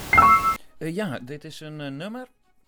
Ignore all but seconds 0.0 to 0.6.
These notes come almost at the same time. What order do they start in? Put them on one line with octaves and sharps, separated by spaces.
C7 E6 C#6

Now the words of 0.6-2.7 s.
Ja, dit is een nummer.